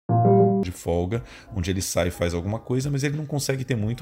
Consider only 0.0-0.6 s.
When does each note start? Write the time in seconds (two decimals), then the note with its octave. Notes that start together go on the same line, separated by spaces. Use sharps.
0.09 A#2
0.25 G3
0.40 G3